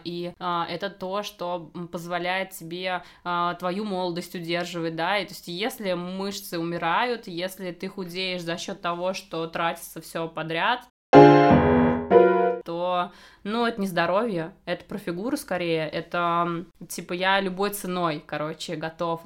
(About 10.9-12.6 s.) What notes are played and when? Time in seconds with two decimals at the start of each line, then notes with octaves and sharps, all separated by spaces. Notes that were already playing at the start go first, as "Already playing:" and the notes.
11.13 D3 D4 F4 G#4 C5
11.50 G1 E2
12.10 F#3 F4 A#4 B4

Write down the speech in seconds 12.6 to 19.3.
то, ну, это не здоровье, это про фигуру скорее, это, типа, я любой ценой, короче, готов,